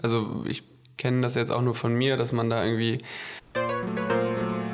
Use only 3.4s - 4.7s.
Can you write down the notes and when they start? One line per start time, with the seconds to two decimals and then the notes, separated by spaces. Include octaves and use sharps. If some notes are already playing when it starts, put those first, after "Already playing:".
3.55 A#2 C5 D5
3.69 B4 C#5
3.83 F#3 A3
3.97 B4 C#5
4.10 A#2 A#4 C5
4.37 F#3 A3